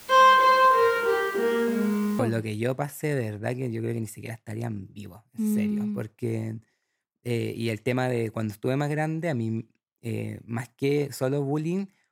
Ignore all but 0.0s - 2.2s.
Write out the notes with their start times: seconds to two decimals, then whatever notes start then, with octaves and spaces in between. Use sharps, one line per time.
0.10 C5
0.42 C5
0.74 A#4
1.06 G4
1.39 A#3
1.71 G#3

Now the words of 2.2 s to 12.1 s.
con lo que yo pasé, de verdad que yo creo que ni siquiera estarían vivos, en serio, Mm. porque, eh, y el tema de cuando estuve más grande, a mí, eh, más que solo bullying,